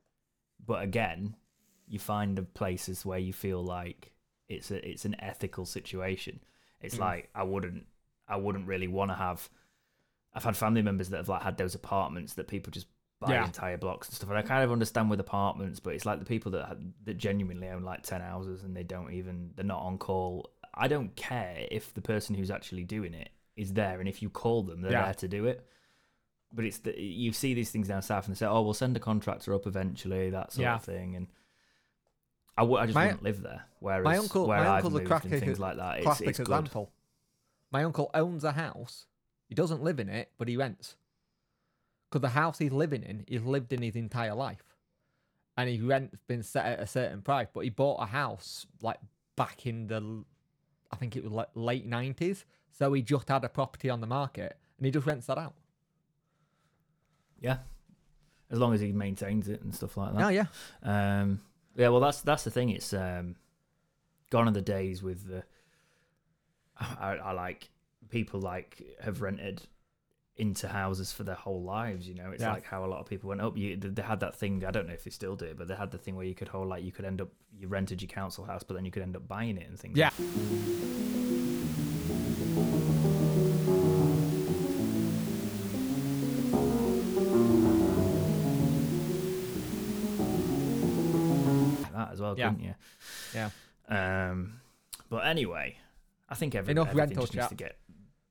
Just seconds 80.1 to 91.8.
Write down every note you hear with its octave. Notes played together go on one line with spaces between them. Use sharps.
F3
G#2
F3
F3
B3
G#3
B3
F3
D3
D#2
D3
E1
A#1
A2
E3
A#1
D#3
D#2
G3
D#3
F#3
F#3
F#2
D#3
D3
D3
F#3
F2
C#4
A2
E3
A2
G3
G#2
G3
C4
C#3
C#3
B3
B3
C#2
A#3
F#3
F#3
G3
A#2
C2
C2
F#2
G1
D#3
G#3
C#3
D#2
D#2
F3
F#3
F#3
B2
B1
G#3
G#3
G#3
B1
F2
C#3
A#3
F2
E3
E3
C#3
C#3
D3